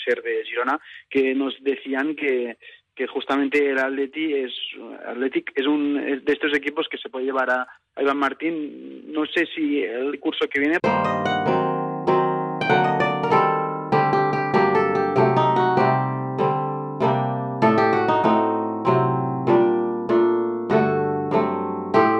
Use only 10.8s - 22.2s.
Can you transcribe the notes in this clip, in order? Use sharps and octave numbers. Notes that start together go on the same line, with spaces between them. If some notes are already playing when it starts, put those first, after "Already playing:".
G2 D#3 G3 A#3 C5
D#5
F#5
D#3 F#3 C4
D#3 F#3 C4
G5
D3 F#3 A#3 F#5
D#5
D5
A#4
D#3 G3 C4 A4
D3 G3 C4 G4
G4
G4
G2 F#3 A#3 D4 G4
A4
G4
C3 F#3 A3 G4
D#4
F#4
C3 G3 C4 G4
D3 G3 C4
C3 G3 A#3 D4
A2 A3 D4 A4
G4
F#4
D#4
A2 A3 C4 D#4
C3 F#3 C4
A#2 G3 D4
A#2 A3 D4
G2 D3 A3 F#4
G2 F#3 A3 C4
A2 A3 C4 G4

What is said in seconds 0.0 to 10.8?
SER de Girona, que nos decían que, que justamente el Atleti es, Athletic es un de estos equipos que se puede llevar a, a Iván Martín. No sé si el curso que viene,